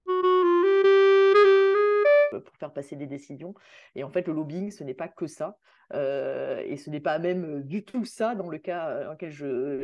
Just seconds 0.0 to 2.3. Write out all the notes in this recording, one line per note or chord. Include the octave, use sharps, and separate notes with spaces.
F#4
F#4
F4
G4
G4
G#4
G4
G#4
D5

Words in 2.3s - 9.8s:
euh, pour faire passer des décisions. Et en fait, le lobbying, ce n'est pas que ça. Euh, et ce n'est pas même du tout ça dans le cas dans lequel